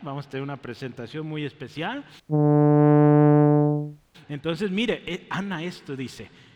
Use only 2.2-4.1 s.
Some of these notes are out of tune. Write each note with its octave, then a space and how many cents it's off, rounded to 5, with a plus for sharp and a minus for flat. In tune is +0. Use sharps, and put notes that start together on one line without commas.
D3 +15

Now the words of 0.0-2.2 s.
Vamos a tener una presentación muy especial.